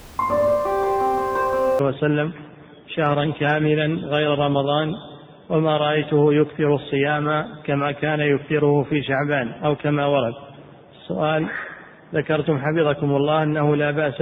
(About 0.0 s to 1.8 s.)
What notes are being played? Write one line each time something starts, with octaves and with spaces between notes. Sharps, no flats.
C6
C5 D5 D6
C5
G4
C5
C4
C4
C5
C4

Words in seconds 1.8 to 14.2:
وسلم شهرا كاملا غير رمضان وما رأيته يكثر الصيام كما كان يكثره في شعبان أو كما ورد. السؤال ذكرتم حفظكم الله أنه لا بأس